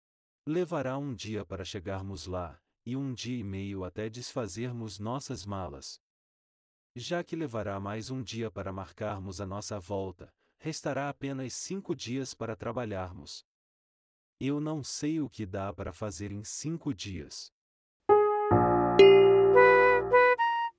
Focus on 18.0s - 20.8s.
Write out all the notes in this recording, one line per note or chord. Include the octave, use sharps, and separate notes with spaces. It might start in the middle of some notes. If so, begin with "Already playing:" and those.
G#4
A#1
G4
B4
B4
A#5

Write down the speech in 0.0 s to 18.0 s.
Levará um dia para chegarmos lá, e um dia e meio até desfazermos nossas malas. Já que levará mais um dia para marcarmos a nossa volta, restará apenas cinco dias para trabalharmos. Eu não sei o que dá para fazer em cinco dias.